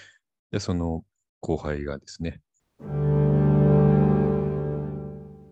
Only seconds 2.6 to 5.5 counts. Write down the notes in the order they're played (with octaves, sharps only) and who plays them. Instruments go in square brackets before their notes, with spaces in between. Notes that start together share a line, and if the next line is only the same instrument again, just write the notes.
[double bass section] F#1 D2 D3 G3